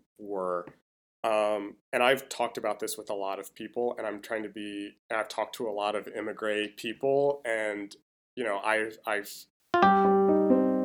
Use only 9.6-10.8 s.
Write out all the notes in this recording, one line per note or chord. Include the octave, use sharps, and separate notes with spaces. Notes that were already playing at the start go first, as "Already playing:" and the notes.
F4
G3 G4
G3
D#4
C4